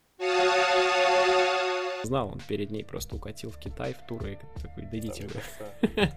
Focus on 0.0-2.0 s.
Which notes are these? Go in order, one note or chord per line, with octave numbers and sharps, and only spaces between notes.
F#4 C#5 F5 A5 D#6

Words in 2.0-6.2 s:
знал, он перед ней просто укатил в Китай в тур и такой, дадите вы.